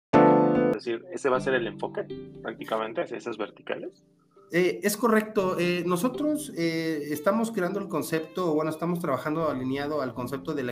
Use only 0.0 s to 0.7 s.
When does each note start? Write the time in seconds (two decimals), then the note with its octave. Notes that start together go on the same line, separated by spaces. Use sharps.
0.13 D3 F3 A3 B3 D4 A4
0.55 B3